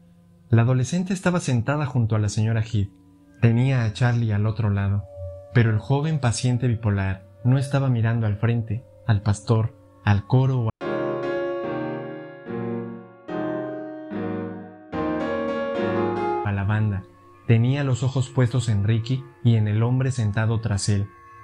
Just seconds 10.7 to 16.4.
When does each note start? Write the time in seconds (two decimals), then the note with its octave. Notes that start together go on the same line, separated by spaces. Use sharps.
10.81 C3 D#3 G#3 C#4 F4
11.23 C#4 F4
11.63 C3 D#3 A#3
12.46 A#2 F#3 A#3
13.28 C3 F3 G#3 D#4 F#4
14.11 G#2 F#3 A#3
14.92 F2 D#3 A#3 C4 D#4
15.20 A#3 C#4
15.48 A#3 C#4
15.75 G#2 F#3 A#3 C#4 F4
15.96 F4 G#4
16.16 F4 G#4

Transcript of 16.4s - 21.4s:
a la banda. Tenía los ojos puestos en Ricky y en el hombre sentado tras él.